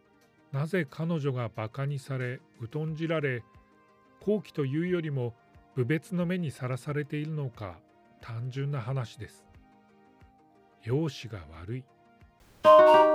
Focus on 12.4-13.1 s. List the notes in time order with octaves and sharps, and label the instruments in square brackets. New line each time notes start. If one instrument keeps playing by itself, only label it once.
[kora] D#4 [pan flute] C6
[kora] F#4
[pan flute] A#5
[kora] G4